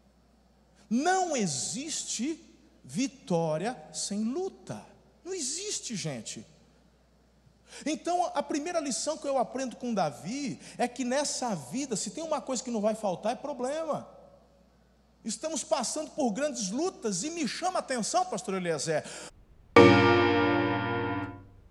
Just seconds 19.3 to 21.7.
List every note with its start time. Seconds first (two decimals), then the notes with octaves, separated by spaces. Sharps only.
19.76 G2 A#2 C#4 A#4 D6 C#7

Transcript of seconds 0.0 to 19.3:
Não existe vitória sem luta. Não existe, gente. Então, a primeira lição que eu aprendo com Davi é que nessa vida, se tem uma coisa que não vai faltar, é problema. Estamos passando por grandes lutas e me chama a atenção, pastor Eliezer,